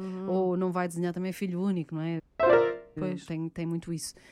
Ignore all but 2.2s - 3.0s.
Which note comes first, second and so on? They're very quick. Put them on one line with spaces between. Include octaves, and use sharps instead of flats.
E5 C5 F4 D5 A#4